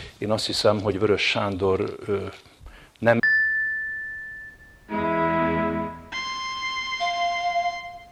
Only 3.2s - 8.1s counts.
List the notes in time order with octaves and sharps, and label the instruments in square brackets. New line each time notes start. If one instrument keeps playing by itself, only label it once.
[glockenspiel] A6
[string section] E2 G#3 [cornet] E4
[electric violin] C6
[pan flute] F5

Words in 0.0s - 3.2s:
én azt hiszem, hogy Vörös Sándor nem